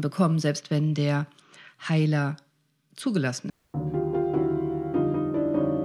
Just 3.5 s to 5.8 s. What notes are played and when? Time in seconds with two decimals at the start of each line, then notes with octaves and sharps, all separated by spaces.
3.74 D#2 D3 F#3
3.94 F4 G4
4.13 F4 G4
4.33 D#2 D3 F#3 E4 F#4
4.93 F2 D3 G3 D#4 F4
5.13 D#4 F4
5.34 D4 E4
5.54 F2 D3 G3 C#4 D#4